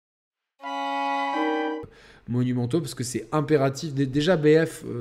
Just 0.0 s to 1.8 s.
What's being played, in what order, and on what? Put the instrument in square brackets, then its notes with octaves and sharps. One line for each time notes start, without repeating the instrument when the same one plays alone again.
[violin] C#4 [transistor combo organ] F5 [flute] B5
[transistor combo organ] D4 G5 [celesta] D#4 A#4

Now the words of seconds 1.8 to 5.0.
monumentaux parce que c'est impératif Dé- déjà BF